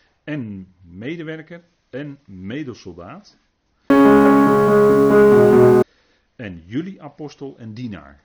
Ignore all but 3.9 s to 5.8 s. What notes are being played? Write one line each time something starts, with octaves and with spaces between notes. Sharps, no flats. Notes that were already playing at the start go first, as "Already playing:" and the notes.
Already playing: C#3 C#4
G#3
C#4
C#3
G#3
C#3
G#3
B2
B2